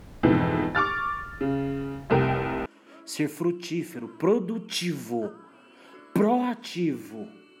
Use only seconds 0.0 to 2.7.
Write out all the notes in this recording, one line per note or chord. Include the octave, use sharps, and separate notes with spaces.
F2 G#2 B2 E3
C#6 D6 F6 A6
C#3
F1 C2 A#4 G5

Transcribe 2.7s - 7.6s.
ser frutífero, produtivo, proativo